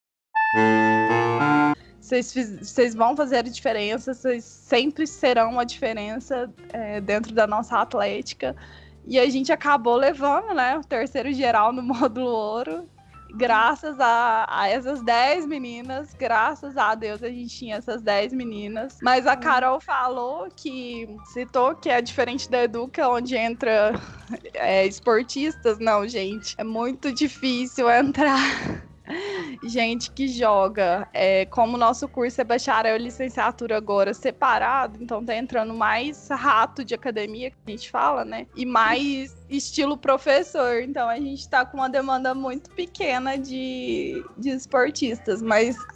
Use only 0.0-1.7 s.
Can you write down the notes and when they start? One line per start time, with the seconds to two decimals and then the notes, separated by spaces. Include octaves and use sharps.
0.36 A5
0.55 A2
1.09 A#2
1.40 D3 F6